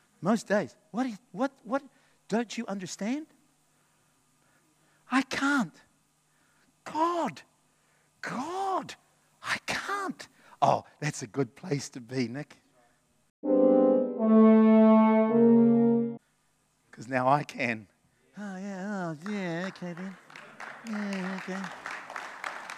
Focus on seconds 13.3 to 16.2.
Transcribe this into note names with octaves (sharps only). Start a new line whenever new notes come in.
G3 G#3 B3 C4 D4
A3
C#3 A#3